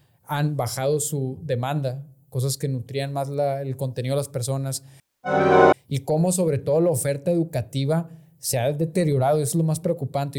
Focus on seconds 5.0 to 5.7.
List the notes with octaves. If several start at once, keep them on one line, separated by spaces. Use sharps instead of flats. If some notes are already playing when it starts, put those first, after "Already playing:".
F#2 D#3 G3 C4 F#5
G5
F#5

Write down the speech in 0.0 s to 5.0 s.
han bajado su demanda, cosas que nutrían más la- el contenido de las personas